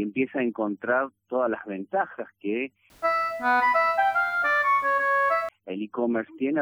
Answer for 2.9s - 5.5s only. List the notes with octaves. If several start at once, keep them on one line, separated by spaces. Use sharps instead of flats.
E5
B3
B5
E5
G5
F5
D5
C#6
C#5
C#5
E5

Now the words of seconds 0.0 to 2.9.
empieza a encontrar todas las ventajas que